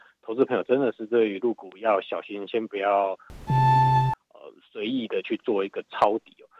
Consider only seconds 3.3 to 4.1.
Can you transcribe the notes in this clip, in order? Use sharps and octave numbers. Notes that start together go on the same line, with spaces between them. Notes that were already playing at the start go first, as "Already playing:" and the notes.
C3 A5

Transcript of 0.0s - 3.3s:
投资朋友真的是对于陆股要小心，先不要